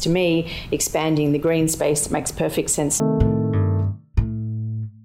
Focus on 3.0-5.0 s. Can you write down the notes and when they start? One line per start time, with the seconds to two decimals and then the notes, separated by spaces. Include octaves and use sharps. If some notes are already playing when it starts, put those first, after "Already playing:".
Already playing: C3 D#3 A3 D#4
3.20 A2
3.53 G2
4.17 A2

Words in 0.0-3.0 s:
to me. Expanding the green space makes perfect sense